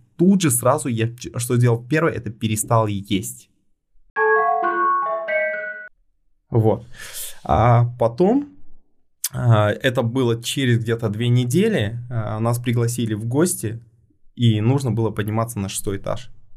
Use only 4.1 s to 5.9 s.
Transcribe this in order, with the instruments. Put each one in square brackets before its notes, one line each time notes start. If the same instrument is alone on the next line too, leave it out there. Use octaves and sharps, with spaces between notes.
[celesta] A4 G#5 A5 C#6 G#6
F5 F#5
F4 C6 C#6 F#6 G6
E5 G#5
D#5 G6 B6 C#7
F#6